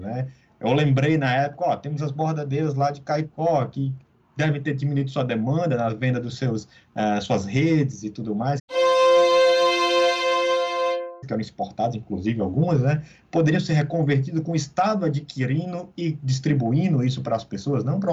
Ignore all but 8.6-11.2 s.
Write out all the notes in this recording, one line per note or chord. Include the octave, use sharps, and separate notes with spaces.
F4 C5